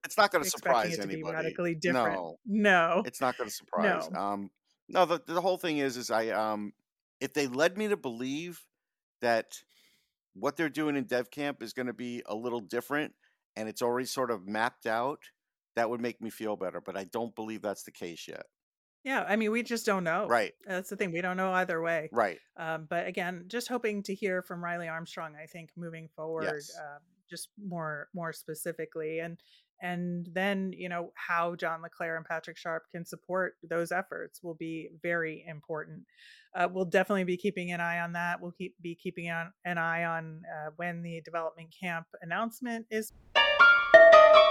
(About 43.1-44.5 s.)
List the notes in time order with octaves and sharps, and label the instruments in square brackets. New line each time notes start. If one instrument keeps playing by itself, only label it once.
[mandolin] C#5 D5 A#5
C#6 D6 F6
[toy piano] E5
[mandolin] D4 D#5 D#6
C#6 D6 E6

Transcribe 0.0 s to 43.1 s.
It's not going to surprise it to anybody. radically different. No, no, it's not going to surprise. No. Um, no. The the whole thing is, is I um, if they led me to believe that what they're doing in Dev Camp is going to be a little different, and it's already sort of mapped out, that would make me feel better. But I don't believe that's the case yet. Yeah, I mean, we just don't know. Right. That's the thing. We don't know either way. Right. Um, but again, just hoping to hear from Riley Armstrong. I think moving forward, yes. uh, just more more specifically and and then you know how john leclair and patrick sharp can support those efforts will be very important. Uh, we'll definitely be keeping an eye on that. We'll keep be keeping on an eye on uh, when the development camp announcement is